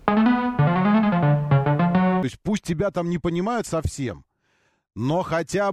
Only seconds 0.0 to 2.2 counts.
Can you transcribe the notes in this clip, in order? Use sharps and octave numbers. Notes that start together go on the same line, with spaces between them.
G#3
A3
B3
D3
F3
F#3
G#3
A3
G#3
F3
D3
C#3
D3
F3
F#3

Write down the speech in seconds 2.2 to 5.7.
есть пусть тебя там не понимают совсем, но хотя